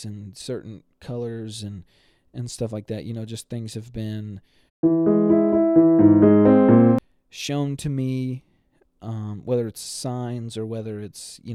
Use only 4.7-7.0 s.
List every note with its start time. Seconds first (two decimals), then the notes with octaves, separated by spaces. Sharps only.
4.83 E3
5.06 G#3
5.29 E4
5.52 E4
5.76 E3
5.99 G#2
6.22 G#3
6.45 C4
6.68 A#2